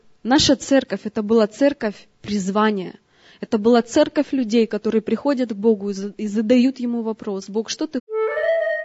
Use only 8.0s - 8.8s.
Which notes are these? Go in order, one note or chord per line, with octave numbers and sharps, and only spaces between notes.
A4
D5
D#5
E5
D#5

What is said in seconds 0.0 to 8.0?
наша церковь, это была церковь призвания. Это была церковь людей, которые приходят к Богу и задают Ему вопрос, Бог, что ты